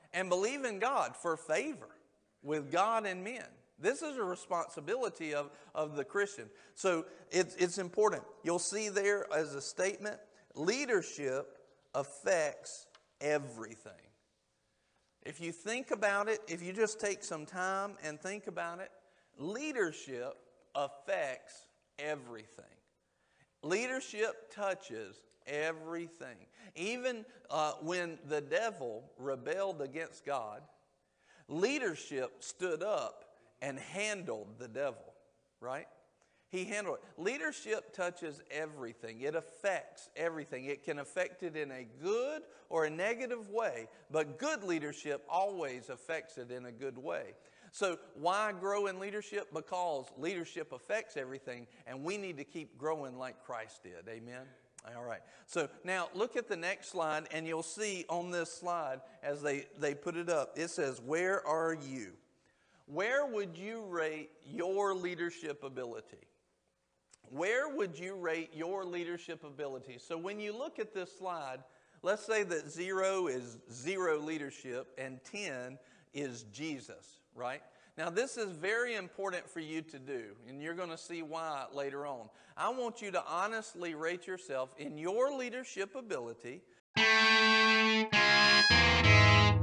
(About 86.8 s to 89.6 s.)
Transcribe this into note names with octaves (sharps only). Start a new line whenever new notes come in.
A3 G5 B5 G6
G#3 F4 G#5
E2 A#3 C4
G#2 G#3 E5